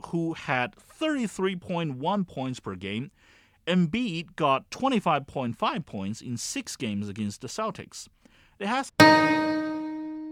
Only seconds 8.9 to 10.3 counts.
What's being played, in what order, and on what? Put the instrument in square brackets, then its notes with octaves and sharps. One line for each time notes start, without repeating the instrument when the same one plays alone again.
[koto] D#4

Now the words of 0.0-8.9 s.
who had 33.1 points per game, Embiid got 25.5 points in six games against the Celtics. It has